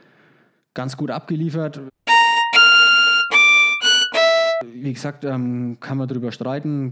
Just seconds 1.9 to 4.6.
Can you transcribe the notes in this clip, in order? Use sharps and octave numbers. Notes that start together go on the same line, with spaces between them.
A#5
F6
D6
F#6
E5